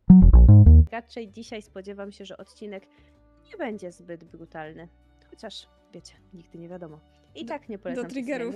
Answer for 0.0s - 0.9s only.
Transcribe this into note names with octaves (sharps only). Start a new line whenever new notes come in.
F#3
E1
A#1
G#2
D#2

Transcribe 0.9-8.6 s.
raczej dzisiaj spodziewam się, że odcinek nie będzie zbyt brutalny. Chociaż, wiecie, nigdy nie wiadomo. I do, tak nie polecam. Do triggerów